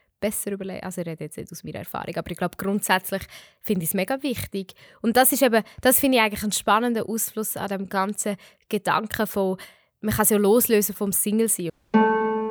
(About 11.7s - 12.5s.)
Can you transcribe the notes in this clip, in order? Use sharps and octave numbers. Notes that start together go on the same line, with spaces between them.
A3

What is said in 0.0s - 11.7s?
besser überlegen. Also ich rede jetzt nicht aus meiner Erfahrung, aber ich glaube grundsätzlich finde ich es mega wichtig. Und das ist eben, das finde ich eigentlich einen spannenden Ausfluss an dem ganzen Gedanken von, man kann es ja loslösen vom Single sein.